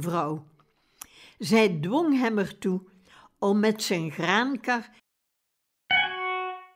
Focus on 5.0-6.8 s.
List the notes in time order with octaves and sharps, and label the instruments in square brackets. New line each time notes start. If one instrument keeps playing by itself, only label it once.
[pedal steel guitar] F#5
G#5
F#4